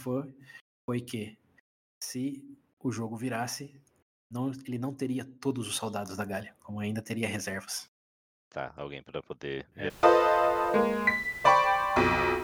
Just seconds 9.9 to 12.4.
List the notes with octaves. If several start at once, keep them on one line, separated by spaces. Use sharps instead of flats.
F4 A4 B4 C5 D#5
G#3 A#3
B6
C5 D5 G5 B5 C#6
B1 F2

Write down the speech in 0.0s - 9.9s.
foi, foi que se o jogo virasse, não, ele não teria todos os soldados da Gália, como ainda teria reservas. Tá, alguém pra poder me É.